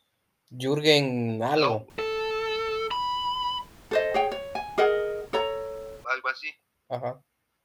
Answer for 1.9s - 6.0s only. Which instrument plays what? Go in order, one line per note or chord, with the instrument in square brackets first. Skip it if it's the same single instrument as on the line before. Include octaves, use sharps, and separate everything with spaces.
[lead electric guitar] A4
B5
[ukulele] A4 C5 D#5
G#4 C#5 G5
C#5
G#5
G#4 A#4 D#5 F#5
A4 C#5 A#5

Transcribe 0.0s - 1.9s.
Jürgen algo.